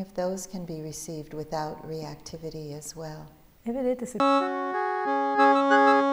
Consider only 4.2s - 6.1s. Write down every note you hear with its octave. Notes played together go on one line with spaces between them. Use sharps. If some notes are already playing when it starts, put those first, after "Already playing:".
Already playing: C#4 E6
F#4
G#4
C#4
C#4 E6
E6
G#4 F#6
E6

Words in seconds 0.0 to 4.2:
if those can be received without reactivity as well. E vedete se